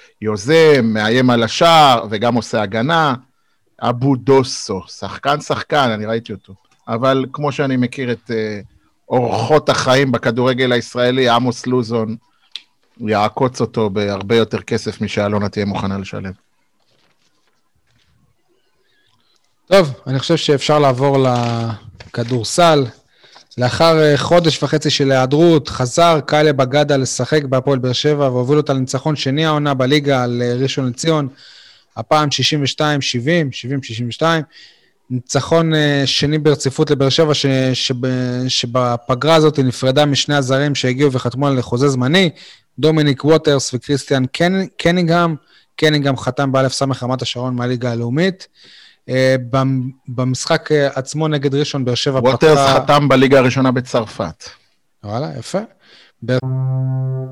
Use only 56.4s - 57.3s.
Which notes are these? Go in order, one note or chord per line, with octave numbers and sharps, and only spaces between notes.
C3